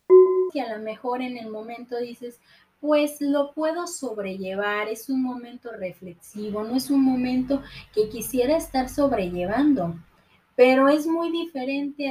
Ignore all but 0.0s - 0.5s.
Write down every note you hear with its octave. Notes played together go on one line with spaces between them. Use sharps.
F#4
F#4